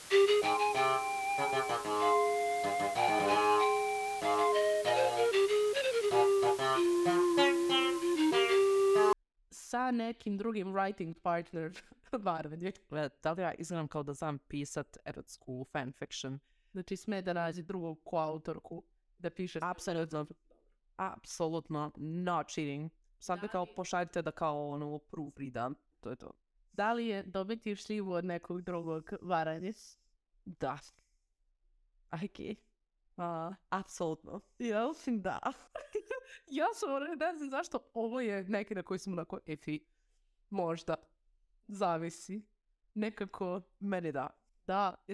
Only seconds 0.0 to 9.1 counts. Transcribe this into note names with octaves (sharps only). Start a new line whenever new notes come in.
G4
G#4
G#2 G5
G#5
C3 G5
C#3
C3
A#2
G#2
F5
G2
G2
A#2 G5
G#2
G2
G#2 G#5
G5
G#2 F5
F5
D#5
A#2 D#5
C5
A#4
G4
G#4
C#5
C5
A#4
G#4
A#2 G4
A#2
C3
F4
F3
C#4
C4
F4
D#4
A#3 G4
G4
G#3